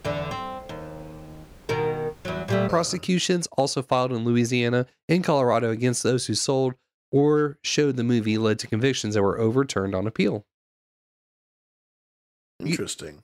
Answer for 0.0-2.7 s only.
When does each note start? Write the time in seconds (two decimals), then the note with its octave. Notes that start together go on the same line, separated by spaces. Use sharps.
0.04 E2 D3
0.31 C4
0.69 D#2
1.69 B2 D#3 A#4
2.25 E2 F#3
2.48 A#2 G3 A3